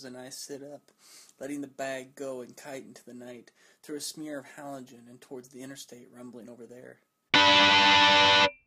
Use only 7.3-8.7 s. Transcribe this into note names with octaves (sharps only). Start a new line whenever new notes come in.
D4 B4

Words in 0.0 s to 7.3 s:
and I sit up, letting the bag go and kite into the night, through a smear of halogen and towards the interstate rumbling over there.